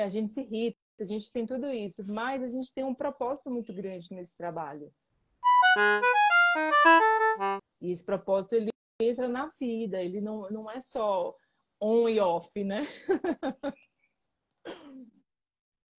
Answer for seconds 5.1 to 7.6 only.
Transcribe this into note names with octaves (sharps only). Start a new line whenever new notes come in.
B5
F#5
G#3
B4
G#5
F5
D#4
D5
E4
A4
A4
G3